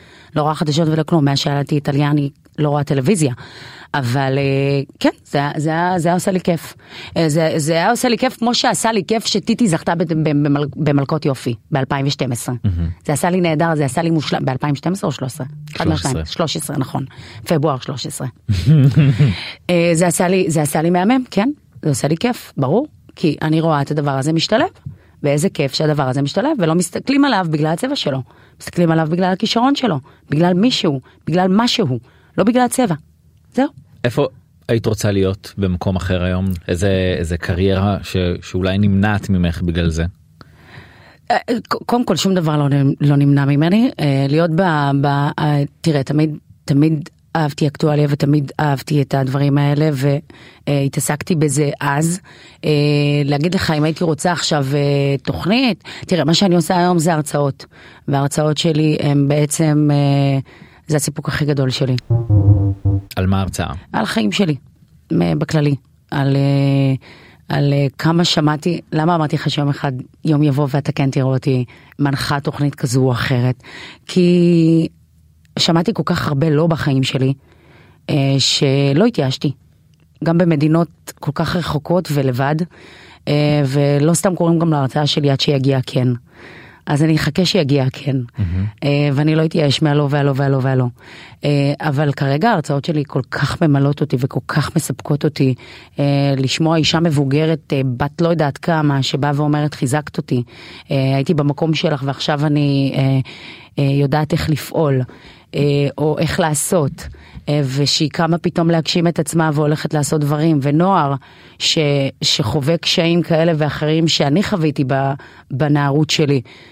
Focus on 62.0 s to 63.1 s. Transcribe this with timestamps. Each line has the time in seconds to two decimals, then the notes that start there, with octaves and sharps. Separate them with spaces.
62.10 A#2
62.29 G#2
62.37 G2
62.47 G#2
62.56 G2
62.85 G2